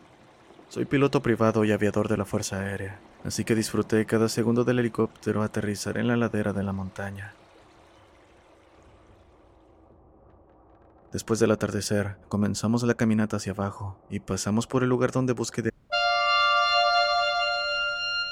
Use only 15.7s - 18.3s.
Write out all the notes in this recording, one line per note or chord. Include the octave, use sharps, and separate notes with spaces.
D5 F5 F6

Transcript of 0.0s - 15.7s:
Soy piloto privado y aviador de la Fuerza Aérea, así que disfruté cada segundo del helicóptero aterrizar en la ladera de la montaña. Después del atardecer, comenzamos la caminata hacia abajo y pasamos por el lugar donde búsqueda